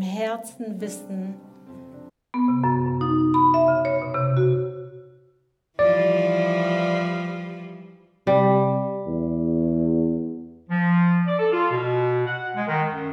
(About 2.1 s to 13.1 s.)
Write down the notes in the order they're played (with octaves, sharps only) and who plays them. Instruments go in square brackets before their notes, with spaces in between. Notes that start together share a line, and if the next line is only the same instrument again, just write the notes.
[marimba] B3
C3
F#2
F#2
D#4
B5
E5
C#3
C#5
B2
C3
F#4
[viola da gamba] E3 F3 G3 [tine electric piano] D5
[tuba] C3 [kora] G3
[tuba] E2
[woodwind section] F3
D5
A4
F4
B2
F#5
G#3
D#3
F#2